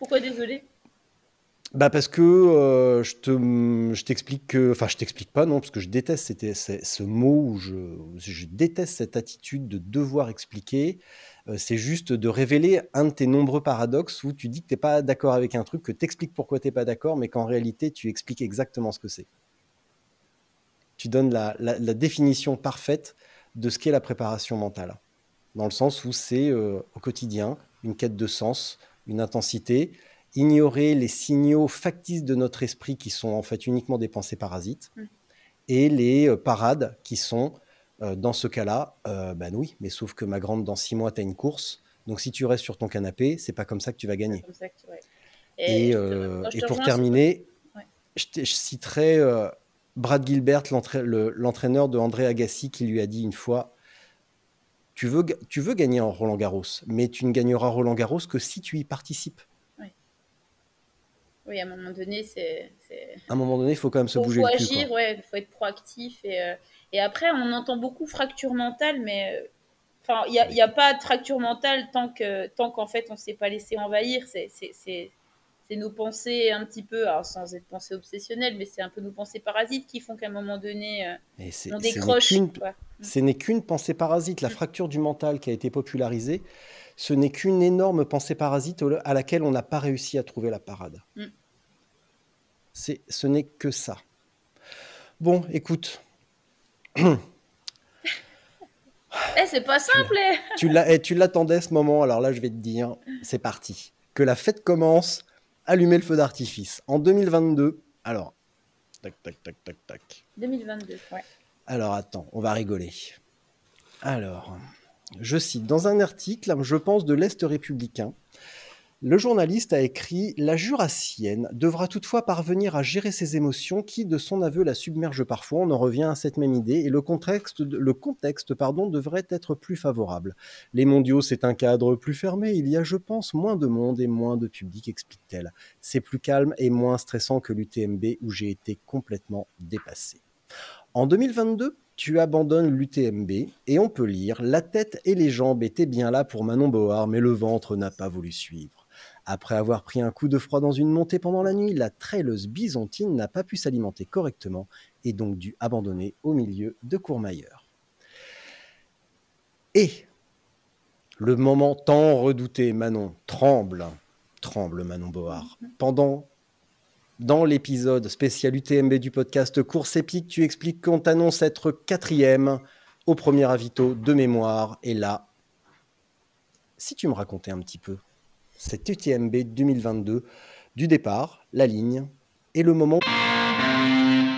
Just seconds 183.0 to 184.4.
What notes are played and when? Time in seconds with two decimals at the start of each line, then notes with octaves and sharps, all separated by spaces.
183.03 A#3 C5
183.59 C3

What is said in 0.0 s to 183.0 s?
Pourquoi désolé? Bah parce que euh, je te, je t'explique que, enfin je t'explique pas non parce que je déteste c'était ce mot où je, je déteste cette attitude de devoir expliquer. Euh, c'est juste de révéler un de tes nombreux paradoxes où tu dis que t'es pas d'accord avec un truc, que t'expliques pourquoi t'es pas d'accord, mais qu'en réalité tu expliques exactement ce que c'est. Tu donnes la, la, définition parfaite de ce qu'est la préparation mentale, dans le sens où c'est euh, au quotidien une quête de sens, une intensité ignorer les signaux factices de notre esprit qui sont en fait uniquement des pensées parasites mm. et les euh, parades qui sont euh, dans ce cas-là, euh, ben oui, mais sauf que ma grande, dans six mois, tu as une course. Donc si tu restes sur ton canapé, c'est pas comme ça que tu vas gagner. Et, pour terminer, je, citerai Brad Gilbert, l'entraîneur de André Agassi, qui lui a dit une fois tu veux, tu veux gagner en Roland Garros, mais tu ne gagneras Roland Garros que si tu y participes. Oui, à un moment donné, c'est. À un moment donné, il faut quand même se bouger faut le cul. agir, il faut être proactif. Et, euh, et après, on entend beaucoup fracture mentale, mais. Euh, enfin, il n'y a, a, pas de fracture mentale tant qu'en tant qu'en fait, on ne s'est pas laissé envahir. C'est nos pensées un petit peu, alors sans être pensées obsessionnelles, mais c'est un peu nos pensées parasites qui font qu'à un moment donné, euh, on décroche. Ce n'est qu'une pensée parasite. La fracture du mental qui a été popularisée, ce n'est qu'une énorme pensée parasite à laquelle on n'a pas réussi à trouver la parade. Mm. C'est, ce n'est que ça. Bon, écoute. Eh, c'est pas simple. Eh. Tu, eh, tu l'attendais ce moment, alors là je vais te dire, c'est parti. Que la fête commence, allumer le feu d'artifice. En 2022, alors, tac, tac, tac, tac, tac. 2022, ouais. Alors attends, on va rigoler. Alors, je cite, dans un article, je pense, de l'Est républicain, le journaliste a écrit La Jurassienne devra toutefois parvenir à gérer ses émotions qui, de son aveu, la submergent parfois. On en revient à cette même idée et le contexte, le contexte pardon, devrait être plus favorable. Les mondiaux, c'est un cadre plus fermé. Il y a, je pense, moins de monde et moins de public, explique-t-elle. C'est plus calme et moins stressant que l'UTMB où j'ai été complètement dépassé. En 2022, tu abandonnes l'UTMB et on peut lire La tête et les jambes étaient bien là pour Manon Board, mais le ventre n'a pas voulu suivre. Après avoir pris un coup de froid dans une montée pendant la nuit, la traîleuse byzantine n'a pas pu s'alimenter correctement et donc dû abandonner au milieu de Courmayeur. Et le moment tant redouté, Manon tremble, tremble Manon Board. Pendant dans l'épisode spécial UTMB du podcast Course épique, tu expliques qu'on t'annonce être quatrième au premier avito de mémoire. Et là, si tu me racontais un petit peu cette UTMB 2022, du départ, la ligne, et le moment